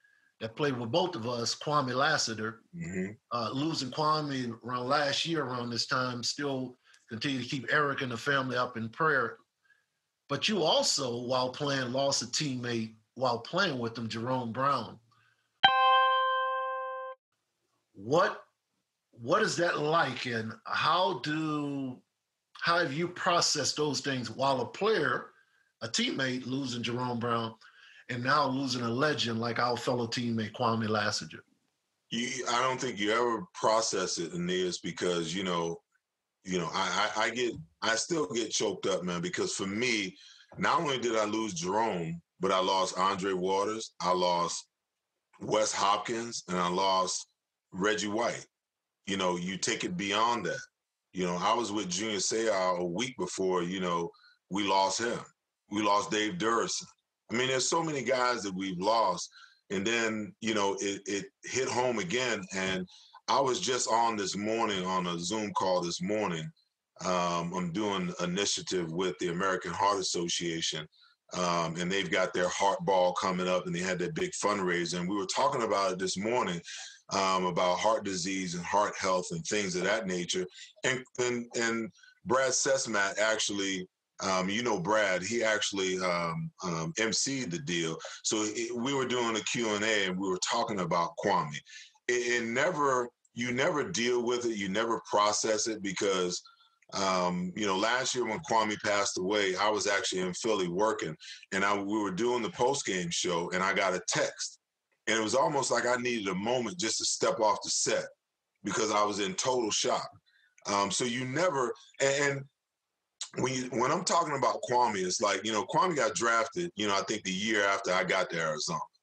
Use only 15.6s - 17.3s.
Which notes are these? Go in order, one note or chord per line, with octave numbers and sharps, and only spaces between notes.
C5 G5